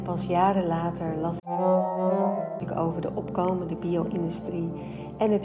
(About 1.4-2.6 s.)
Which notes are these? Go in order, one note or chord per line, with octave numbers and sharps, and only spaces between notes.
F3 G5
F#3 G#5
D#5
F#3 E5
G3 F#5
G#3 F5
D#5
E3 E5